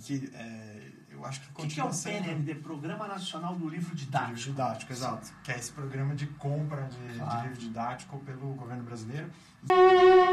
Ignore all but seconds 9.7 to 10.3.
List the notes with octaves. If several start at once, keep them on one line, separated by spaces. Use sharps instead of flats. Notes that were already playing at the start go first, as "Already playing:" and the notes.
Already playing: F#4